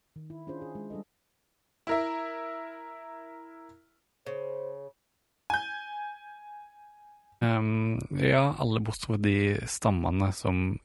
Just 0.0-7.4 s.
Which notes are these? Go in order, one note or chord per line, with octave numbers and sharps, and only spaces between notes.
D#3
E4
C#4 D4 F4 G#4 C5
G#4
G#3
G3 D4 A4 D#5
E4 A#4 E5
C#3 C5
G#5 G6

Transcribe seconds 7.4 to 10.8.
Um, ja, alle bortsett fra de stammene som